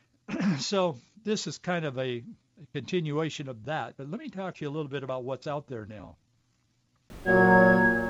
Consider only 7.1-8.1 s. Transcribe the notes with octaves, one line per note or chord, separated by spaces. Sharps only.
A#2 F#3 G#6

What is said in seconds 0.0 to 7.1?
so this is kind of a continuation of that. But let me talk to you a little bit about what's out there now.